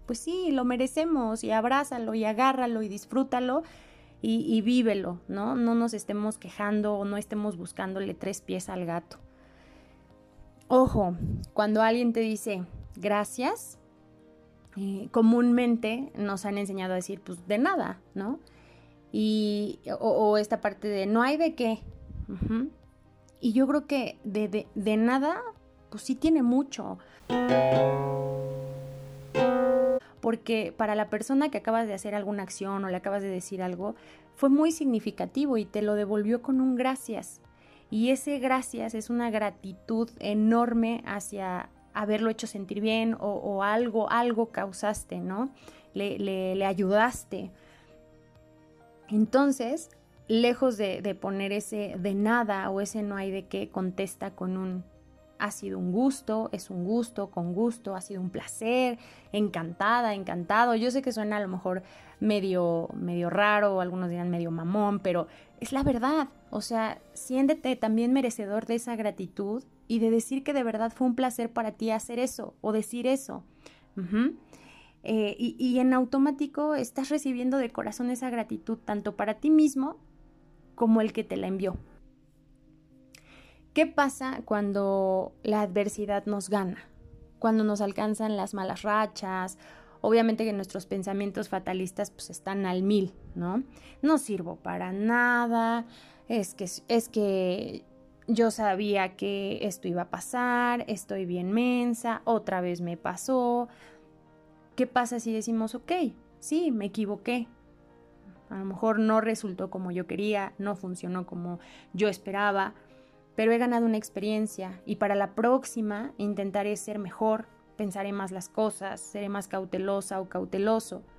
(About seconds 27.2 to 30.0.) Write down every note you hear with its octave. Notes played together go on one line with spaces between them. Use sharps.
B3 A#4
C3 G#5
C#3 C4
B3 C4 A#4 C5